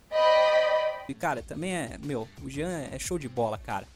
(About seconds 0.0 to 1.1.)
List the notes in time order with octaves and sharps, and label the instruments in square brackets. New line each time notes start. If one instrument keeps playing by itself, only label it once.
[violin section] C5 D5 D#5 G5 B5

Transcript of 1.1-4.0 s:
e, cara, também é, meu, o Jean é show de bola, cara.